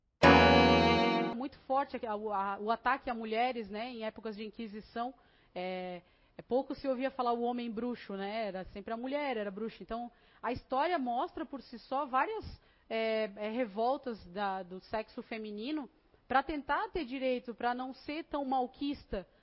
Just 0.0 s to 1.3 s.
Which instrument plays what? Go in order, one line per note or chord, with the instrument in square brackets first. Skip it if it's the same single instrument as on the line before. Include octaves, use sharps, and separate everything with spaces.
[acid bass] E2 [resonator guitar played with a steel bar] E3 F#3 B3 [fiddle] A#3 [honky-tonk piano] C#4